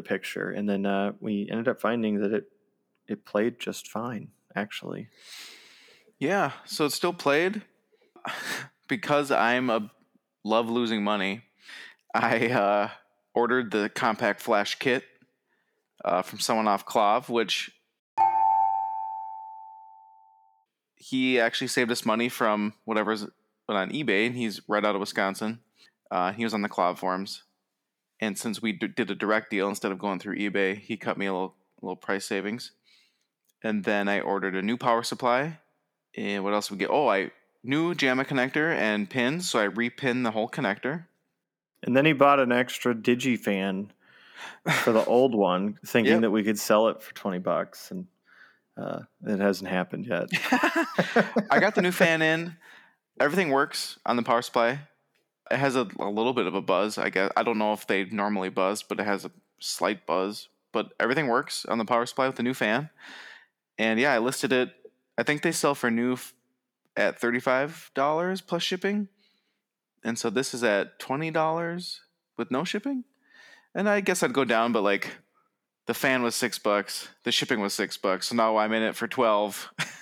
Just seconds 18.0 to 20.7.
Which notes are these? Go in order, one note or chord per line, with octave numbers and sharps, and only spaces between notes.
G5 A5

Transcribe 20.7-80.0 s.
he actually saved us money from whatever's on eBay, and he's right out of Wisconsin. Uh, he was on the KLOV forums, and since we d- did a direct deal instead of going through eBay, he cut me a little little price savings. And then I ordered a new power supply. And what else we get? Oh, I new JAMMA connector and pins, so I repin the whole connector. And then he bought an extra digi fan for the old one, thinking yep. that we could sell it for twenty bucks, and uh, it hasn't happened yet. I got the new fan in. Everything works on the power supply. It has a, a little bit of a buzz, I guess. I don't know if they normally buzz, but it has a slight buzz. But everything works on the power supply with the new fan. And yeah, I listed it. I think they sell for new f- at $35 plus shipping. And so this is at $20 with no shipping. And I guess I'd go down, but like the fan was six bucks, the shipping was six bucks. So now I'm in it for 12,